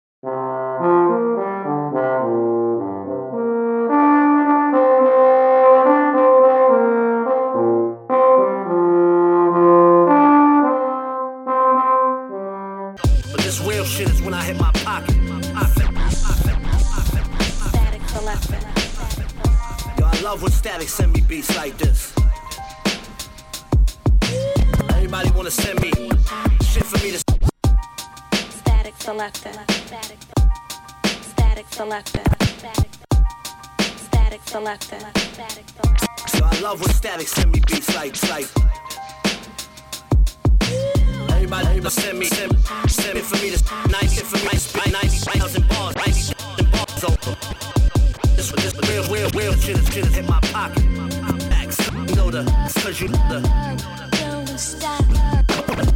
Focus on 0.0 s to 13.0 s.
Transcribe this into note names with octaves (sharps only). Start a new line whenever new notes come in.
C3
F3
A#3
G3
D3
C3
A#2
G2
C3
A#3
D4
D4
C4
C4
D4
C4
C4
A#3
C4
A#2
C4
G3
F3
F3
D4
C4
C4
C4
G3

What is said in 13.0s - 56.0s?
But this real shit is when I hit my pocket. I feel- Yo, I love when Statik send me beats like this. Everybody wanna send me shit for me to Statik Selektah. Statik. Selektah. Statik. Selektah. Statik Yo, I love when Statik send me beats like like. Everybody, everybody send me, send, send it for me to 90 for me to spit 90,000 bars, 90,000 bars over. This, real, real, real shit my pocket. Know the, cause you the. Don't stop.